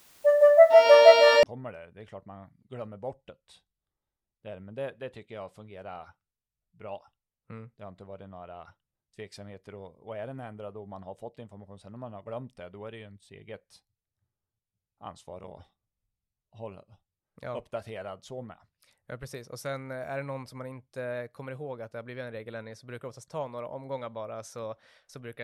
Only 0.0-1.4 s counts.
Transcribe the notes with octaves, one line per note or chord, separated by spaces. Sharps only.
D5
D5
E5
A#4 E5
D5
E5
D5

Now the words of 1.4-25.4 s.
kommer det. Det är klart man glömmer bort det. det är, men det, det tycker jag fungerar bra. Mm. Det har inte varit några tveksamheter och, och är den ändrad och man har fått information sen när man har glömt det, då är det ju ens eget ansvar att hålla Ja, uppdaterad så med. ja, precis. Och sen eh, är det någon som man inte kommer ihåg att det har blivit en regeländring så brukar det oftast ta några omgångar bara så, så brukar